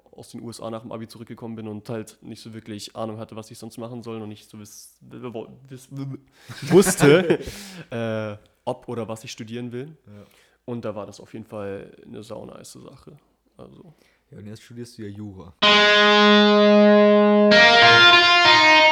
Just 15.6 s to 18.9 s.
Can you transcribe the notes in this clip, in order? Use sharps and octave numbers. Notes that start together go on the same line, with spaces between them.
G#3
A#3
F4
F4
D#4